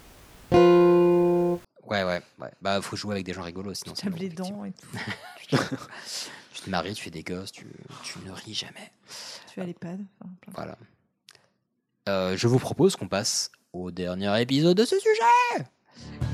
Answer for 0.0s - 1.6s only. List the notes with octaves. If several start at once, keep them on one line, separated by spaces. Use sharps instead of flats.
F3 F4 B4